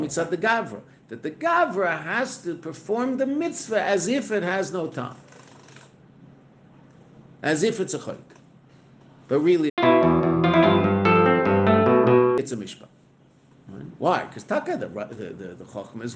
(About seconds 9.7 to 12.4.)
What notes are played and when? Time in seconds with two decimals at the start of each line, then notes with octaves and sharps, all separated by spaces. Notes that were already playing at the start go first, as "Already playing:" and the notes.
9.78 F4
9.83 B2 E4
10.03 E2
10.23 E2
10.44 F3 F4
10.54 E4
10.63 G2 F4
10.84 G2
11.05 F3 A4
11.26 C4
11.45 G2
11.67 A3
11.86 B2
12.07 B2